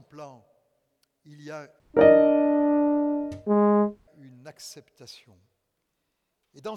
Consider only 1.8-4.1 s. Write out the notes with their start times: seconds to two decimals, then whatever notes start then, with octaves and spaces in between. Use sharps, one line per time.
1.97 D4 A#4 D5 D#5
3.47 G#3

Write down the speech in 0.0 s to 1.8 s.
plan, il y a